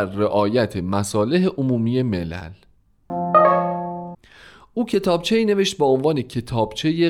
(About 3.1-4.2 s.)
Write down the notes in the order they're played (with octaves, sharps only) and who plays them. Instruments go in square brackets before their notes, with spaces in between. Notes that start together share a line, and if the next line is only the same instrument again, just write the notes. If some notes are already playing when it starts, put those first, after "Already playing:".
Already playing: [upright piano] F3 C4 F4
[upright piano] F3 [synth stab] D#5
[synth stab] C#5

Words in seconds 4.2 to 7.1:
او کتابچه نوشت با عنوان کتابچه